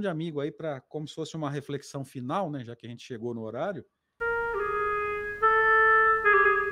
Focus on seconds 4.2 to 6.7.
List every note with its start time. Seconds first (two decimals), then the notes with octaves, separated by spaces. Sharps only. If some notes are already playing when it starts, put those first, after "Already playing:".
Already playing: A#4
4.55 G4
4.60 G#4
5.42 A4
6.25 G#4
6.34 G4
6.45 G#4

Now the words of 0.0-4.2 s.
de amigo aí para como se fosse uma reflexão final, né? Já que a gente chegou no horário,